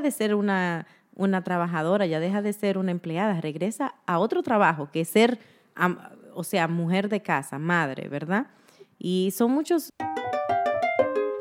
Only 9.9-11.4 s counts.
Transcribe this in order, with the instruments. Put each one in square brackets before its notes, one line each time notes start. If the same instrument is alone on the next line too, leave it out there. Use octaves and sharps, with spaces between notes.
[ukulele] D#4 [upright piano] G5
[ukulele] B4
[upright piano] F#5
[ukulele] D5
[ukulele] G4 [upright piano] F5
[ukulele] D5
[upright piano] E5
[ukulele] F5
[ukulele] D4 [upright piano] C5
[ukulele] G#4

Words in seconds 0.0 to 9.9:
de ser una, una trabajadora, ya deja de ser una empleada, regresa a otro trabajo, que es ser, o sea, mujer de casa, madre, ¿verdad? Y son muchos,